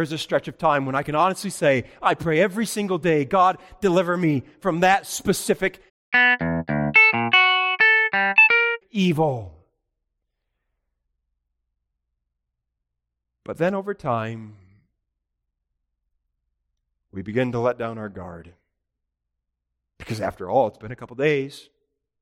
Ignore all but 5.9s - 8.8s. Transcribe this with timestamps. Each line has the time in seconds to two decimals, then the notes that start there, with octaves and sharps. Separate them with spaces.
6.14 B3
6.41 E2
6.69 D2
6.96 A4
7.14 A#2
7.33 F#4
7.81 A4
8.13 G3
8.38 A5
8.50 A#4